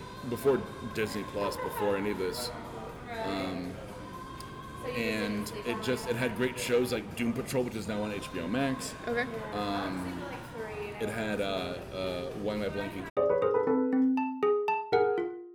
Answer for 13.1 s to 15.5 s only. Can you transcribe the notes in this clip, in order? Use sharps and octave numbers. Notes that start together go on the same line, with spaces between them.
G#4 C5 D5
B4 C#5
G#4 A#4 C5
A4 B4
C4 A4 B4
C4
A5
G#4
A5
G#4 A#4 F#5
F4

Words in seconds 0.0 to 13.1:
before Disney Plus, before any of this, um, and it just it had great shows like Doom Patrol, which is now on HBO Max. okay. It had uh, uh, why am I blanking?